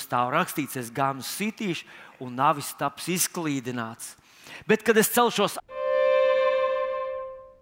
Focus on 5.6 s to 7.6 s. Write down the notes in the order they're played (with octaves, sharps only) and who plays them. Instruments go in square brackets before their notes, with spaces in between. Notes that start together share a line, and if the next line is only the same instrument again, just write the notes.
[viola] C5 D5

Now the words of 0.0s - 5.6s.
stāv rakstīts, es gānu sitīšu, un navis taps izklīdināts. Bet, kad es celšos